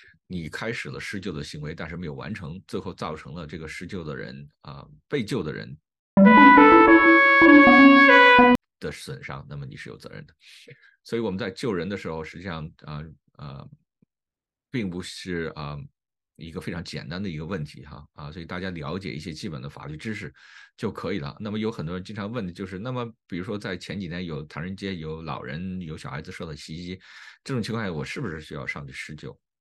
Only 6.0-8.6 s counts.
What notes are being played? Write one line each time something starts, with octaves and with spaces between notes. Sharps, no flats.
G3
A3 B4
D4
C#4
D4 A4
E4
E4 C#5
E4
D4 C#5
B3
C#4
B4
B3